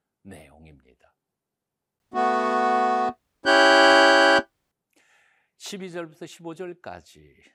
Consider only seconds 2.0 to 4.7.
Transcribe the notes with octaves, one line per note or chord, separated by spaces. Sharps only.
A3 B3 F#4
C#4 E4 G4 C#5 F#6 G6